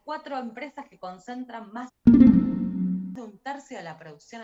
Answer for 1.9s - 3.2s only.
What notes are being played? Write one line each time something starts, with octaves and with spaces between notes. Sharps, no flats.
A#3
D4
C4
A3
F#3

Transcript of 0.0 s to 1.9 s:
cuatro empresas que concentran más